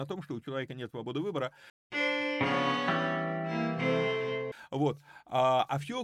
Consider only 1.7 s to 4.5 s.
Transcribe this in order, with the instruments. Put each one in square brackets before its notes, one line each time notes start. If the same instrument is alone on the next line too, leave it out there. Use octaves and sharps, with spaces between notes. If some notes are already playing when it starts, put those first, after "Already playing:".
[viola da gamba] D4 C5
[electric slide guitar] C#3 F3 [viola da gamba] B3 C#4 C#5
[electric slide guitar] E3 G3
[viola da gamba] A#3 E4
C3 A3 C4